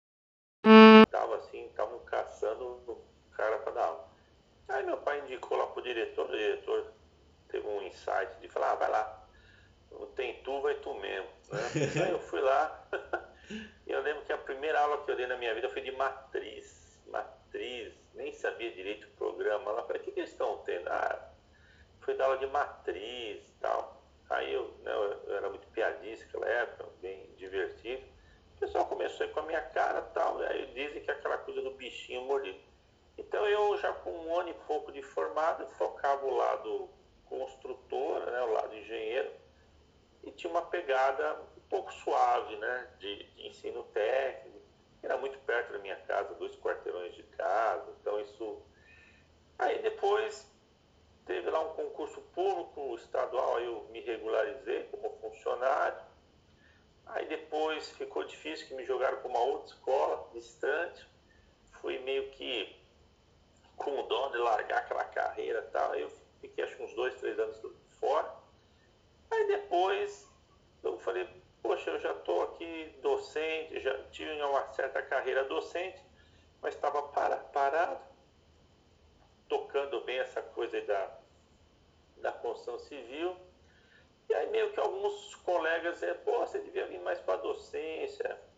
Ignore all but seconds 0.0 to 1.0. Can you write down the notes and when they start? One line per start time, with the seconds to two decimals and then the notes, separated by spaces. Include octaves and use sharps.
0.66 A3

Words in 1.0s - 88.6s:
Tava assim, estavam caçando o cara para dar aula. Aí meu pai indicou lá pro diretor, o diretor teve um insight de falar, ah, vai lá, não tem tu, vai tu mesmo. Né? Aí eu fui lá, e eu lembro que a primeira aula que eu dei na minha vida foi de matriz. Matriz, nem sabia direito o programa. Lá falei, o que, que eles estão tendo? Ah, foi dar aula de matriz e tal. Aí eu, né, eu era muito piadista naquela época, bem divertido. O pessoal começou a ir com a minha cara e tal. Aí dizem que é aquela coisa do bichinho mordido. Então eu já com um ano e pouco de formado, focava o lado construtor, né, o lado engenheiro, e tinha uma pegada um pouco suave, né, de, de ensino técnico. Era muito perto da minha casa, dois quarteirões de casa, então isso. Aí depois teve lá um concurso público estadual, aí eu me regularizei como funcionário. Aí depois ficou difícil que me jogaram para uma outra escola distante. Fui meio que com o dó de largar aquela carreira e tal. Aí eu fiquei acho uns dois, três anos fora. Aí depois eu falei, poxa, eu já estou aqui docente, já tive uma certa carreira docente, mas estava para, parado, tocando bem essa coisa da, da construção civil. E aí meio que alguns colegas é, pô, você devia vir mais para docência,